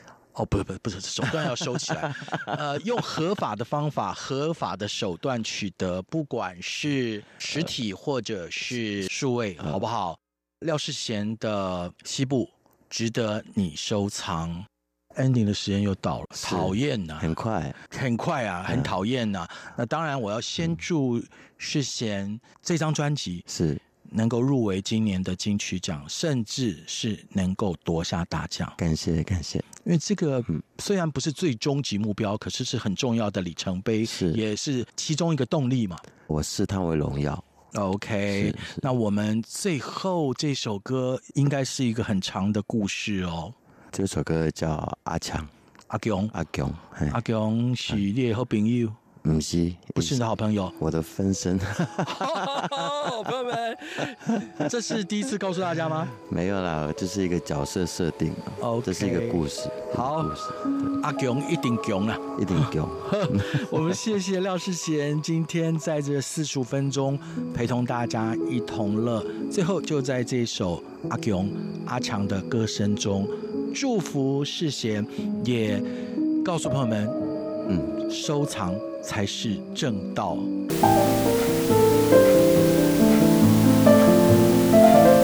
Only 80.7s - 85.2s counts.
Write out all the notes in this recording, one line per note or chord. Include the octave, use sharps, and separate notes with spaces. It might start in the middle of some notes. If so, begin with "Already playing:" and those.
Already playing: E3 G3 A#3
A2 G5
D5
C4
A#3 A#4
E3
A2 A4
D4
G3 C5
E3
E2
D4
A3
E3
A2
C4
A3 D5
F3
A#2
C4
A3 E5
F5
E3 D5
C5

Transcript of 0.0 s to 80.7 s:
哦，不是不是不是，手段要收起来。呃，用合法的方法、合法的手段取得，不管是实体或者是数位，好不好？廖世贤的《西部》值得你收藏。Ending 的时间又到了，讨厌呐，很快，很快啊，很讨厌呐。那当然，我要先祝世贤这张专辑是。能够入围今年的金曲奖，甚至是能够夺下大奖，感谢感谢。因为这个虽然不是最终极目标，可是是很重要的里程碑，是也是其中一个动力嘛。我视它为荣耀。OK，那我们最后这首歌应该是一个很长的故事哦。这首歌叫阿强，阿强，阿强，阿强是你的好朋友。不是，不是你的好朋友，我的分身。朋友们，这是第一次告诉大家吗？没有啦，这是一个角色设定。哦，这是一个故事。好，故事。阿强一定强啊，一定强。我们谢谢廖世贤今天在这四十五分钟陪同大家一同乐。最后就在这首阿强阿强的歌声中，祝福世贤，也告诉朋友们，嗯，收藏。才是正道。